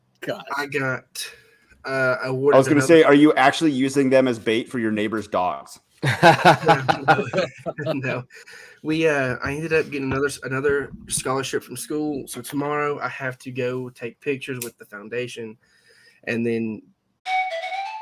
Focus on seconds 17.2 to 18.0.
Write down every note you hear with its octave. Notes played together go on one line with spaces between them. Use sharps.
F#5
E5
F#5
G5
A5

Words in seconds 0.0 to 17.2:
God. I got uh, awarded. I was going to say, are you actually using them as bait for your neighbor's dogs? no, no. We uh I ended up getting another another scholarship from school. So tomorrow I have to go take pictures with the foundation. And then